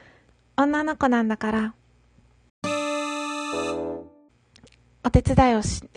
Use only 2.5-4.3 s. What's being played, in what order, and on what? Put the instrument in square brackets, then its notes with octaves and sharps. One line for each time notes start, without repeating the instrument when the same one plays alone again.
[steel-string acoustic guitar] D4 [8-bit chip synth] D5 D#6 E6
[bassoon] E2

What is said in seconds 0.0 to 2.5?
女の子なんだから、